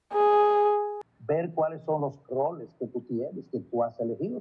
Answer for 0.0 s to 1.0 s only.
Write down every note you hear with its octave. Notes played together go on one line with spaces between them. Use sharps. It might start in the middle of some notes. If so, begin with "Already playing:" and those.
G#4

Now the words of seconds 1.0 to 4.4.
Ver cuáles son los roles que tú tienes, que tú has elegido.